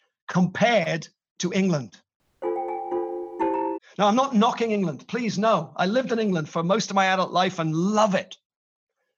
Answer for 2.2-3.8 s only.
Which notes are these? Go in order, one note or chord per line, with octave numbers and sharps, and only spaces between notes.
D4 F4 A4 C5 G#5
G5
G#5
D4 F4 A4 C5
E4 G4 C5 A5
A#5